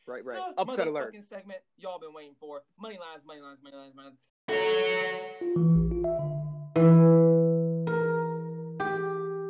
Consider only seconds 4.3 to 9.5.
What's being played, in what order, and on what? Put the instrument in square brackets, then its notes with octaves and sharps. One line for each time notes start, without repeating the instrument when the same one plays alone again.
[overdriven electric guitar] F#4 C#5 [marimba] A4
[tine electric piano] F4
E3
A1
F4
E5
D3
[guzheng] E3
A#4
G4